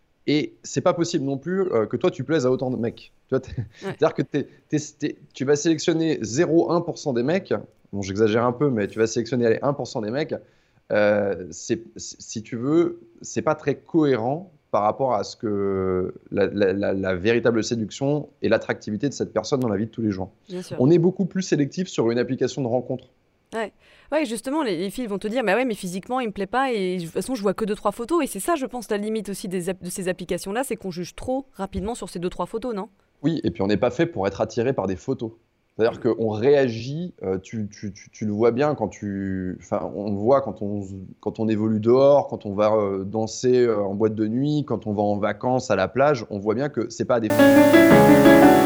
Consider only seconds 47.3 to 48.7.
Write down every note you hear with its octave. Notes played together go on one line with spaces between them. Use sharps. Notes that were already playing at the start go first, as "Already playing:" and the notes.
Already playing: A2 D4
C#4
D4
C#4 E4
E2 C#3 G#3 C#4
D4
C#4 E4
D4 F#4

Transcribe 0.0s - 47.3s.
Et c'est pas possible non plus euh, que toi tu plaises à autant de mecs. C'est-à-dire que tu vas sélectionner 0,1% des mecs. Bon, j'exagère un peu, mais tu vas sélectionner allez, 1% des mecs. Euh, si tu veux, c'est pas très cohérent par rapport à ce que la, véritable séduction et l'attractivité de cette personne dans la vie de tous les jours. On est beaucoup plus sélectif sur une application de rencontre. Ouais. ouais, justement, les, filles vont te dire, mais ouais, mais physiquement, il me plaît pas, et de toute façon, je vois que deux trois photos, et c'est ça, je pense, la limite aussi des, de ces applications-là, c'est qu'on juge trop rapidement sur ces deux trois photos, non? Oui, et puis on n'est pas fait pour être attiré par des photos. C'est-à-dire qu'on réagit, euh, tu, tu, tu, le vois bien quand tu. Enfin, on le voit quand on, quand on évolue dehors, quand on va euh, danser euh, en boîte de nuit, quand on va en vacances à la plage, on voit bien que c'est pas à des